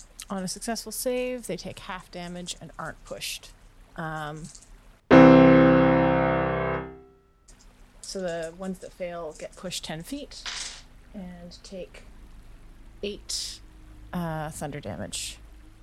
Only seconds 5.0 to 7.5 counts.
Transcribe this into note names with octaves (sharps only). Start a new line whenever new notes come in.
C2 E3 C4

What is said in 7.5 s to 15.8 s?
so the ones that fail get pushed 10 feet and take 8 uh, thunder damage.